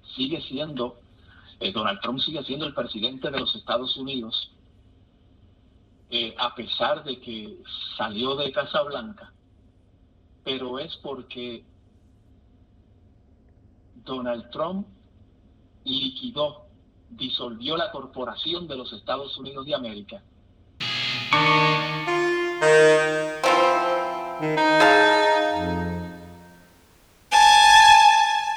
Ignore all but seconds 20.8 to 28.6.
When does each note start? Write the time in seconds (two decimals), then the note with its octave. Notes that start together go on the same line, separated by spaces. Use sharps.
20.81 B1 G#4
21.33 D#3 A#3 D4 D#4 C#6
22.08 F4
22.62 D#3
23.44 E3 F3 C4
24.41 D#3
24.57 D#4
24.80 G#4 F5 A5
25.54 F2
27.32 G#5 A5